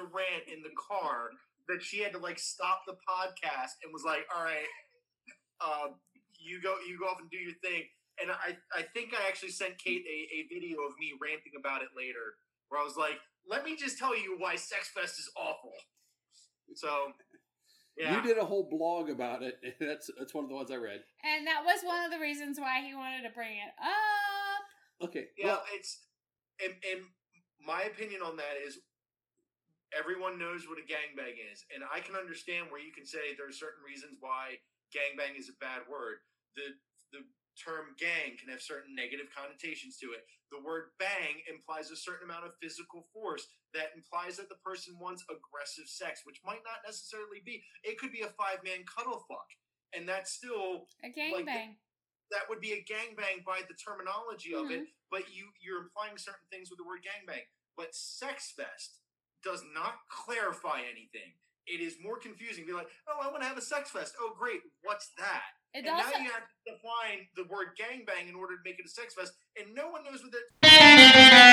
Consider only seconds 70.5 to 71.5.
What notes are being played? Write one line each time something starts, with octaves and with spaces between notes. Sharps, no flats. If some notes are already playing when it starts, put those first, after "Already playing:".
D#4
D4
C4
C4
B3